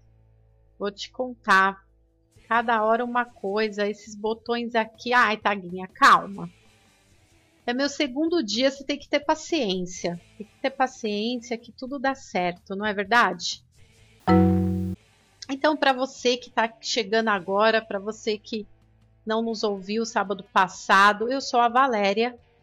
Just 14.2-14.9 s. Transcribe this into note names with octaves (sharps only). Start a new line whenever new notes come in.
F#2 F#3 E4 B4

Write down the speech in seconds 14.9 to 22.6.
Então, para você que está chegando agora, para você que não nos ouviu sábado passado, eu sou a Valéria.